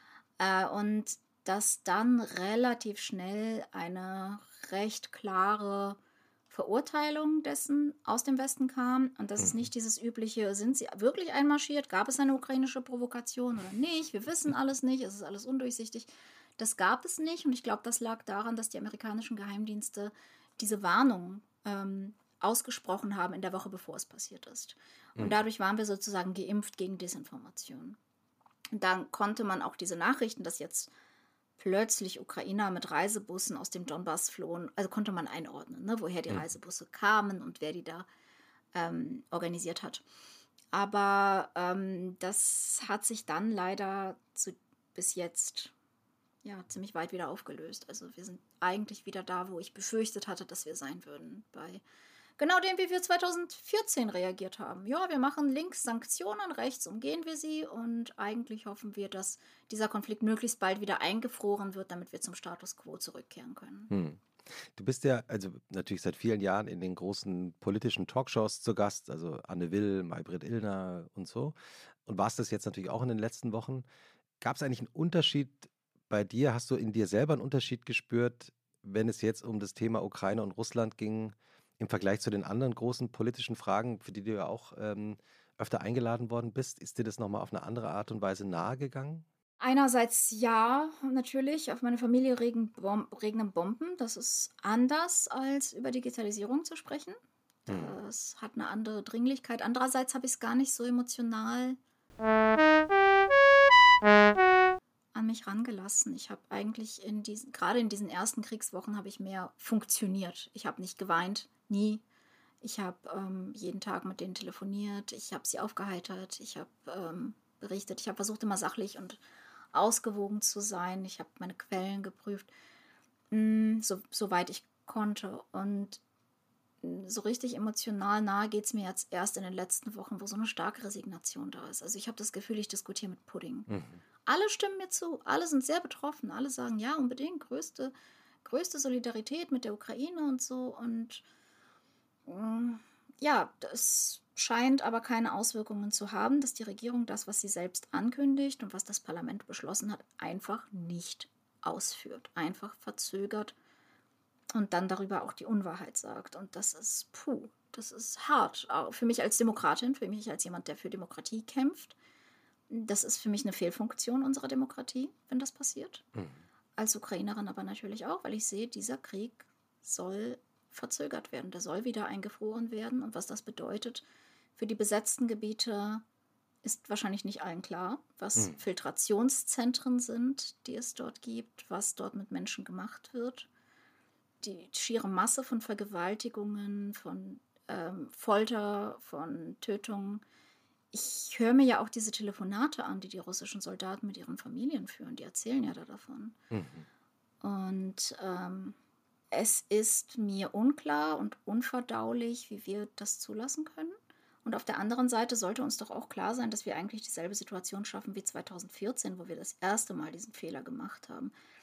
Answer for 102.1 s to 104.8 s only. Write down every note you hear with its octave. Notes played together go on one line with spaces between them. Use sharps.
A3
D#4
G4
C#5
B5
G#3
F#4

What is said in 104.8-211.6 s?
an mich rangelassen. Ich habe eigentlich in diesen, gerade in diesen ersten Kriegswochen habe ich mehr funktioniert. Ich habe nicht geweint, nie. Ich habe ähm, jeden Tag mit denen telefoniert, ich habe sie aufgeheitert, ich habe ähm, berichtet, ich habe versucht immer sachlich und ausgewogen zu sein. Ich habe meine Quellen geprüft, mm, so, soweit ich konnte. Und so richtig emotional nahe geht es mir jetzt erst in den letzten Wochen, wo so eine starke Resignation da ist. Also ich habe das Gefühl, ich diskutiere mit Pudding. Mhm. Alle stimmen mir zu, alle sind sehr betroffen, alle sagen, ja, unbedingt, größte, größte Solidarität mit der Ukraine und so. Und ja, das scheint aber keine Auswirkungen zu haben, dass die Regierung das, was sie selbst ankündigt und was das Parlament beschlossen hat, einfach nicht ausführt, einfach verzögert und dann darüber auch die Unwahrheit sagt. Und das ist, puh, das ist hart. Auch für mich als Demokratin, für mich als jemand, der für Demokratie kämpft. Das ist für mich eine Fehlfunktion unserer Demokratie, wenn das passiert. Mhm. Als Ukrainerin aber natürlich auch, weil ich sehe, dieser Krieg soll verzögert werden. Der soll wieder eingefroren werden. Und was das bedeutet für die besetzten Gebiete, ist wahrscheinlich nicht allen klar, was mhm. Filtrationszentren sind, die es dort gibt, was dort mit Menschen gemacht wird. Die schiere Masse von Vergewaltigungen, von ähm, Folter, von Tötungen. Ich höre mir ja auch diese Telefonate an, die die russischen Soldaten mit ihren Familien führen. Die erzählen ja da davon. Mhm. Und ähm, es ist mir unklar und unverdaulich, wie wir das zulassen können. Und auf der anderen Seite sollte uns doch auch klar sein, dass wir eigentlich dieselbe Situation schaffen wie 2014, wo wir das erste Mal diesen Fehler gemacht haben.